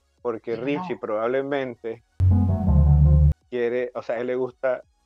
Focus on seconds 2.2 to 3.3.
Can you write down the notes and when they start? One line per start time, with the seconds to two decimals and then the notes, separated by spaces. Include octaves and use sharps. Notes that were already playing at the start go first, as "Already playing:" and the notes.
Already playing: F#2 C#3
2.31 G#3 B3
2.49 F#3 A3
2.67 D2 C#3 F3 G#3
2.85 D3 F#3
3.05 F3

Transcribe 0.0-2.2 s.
porque No. Richie probablemente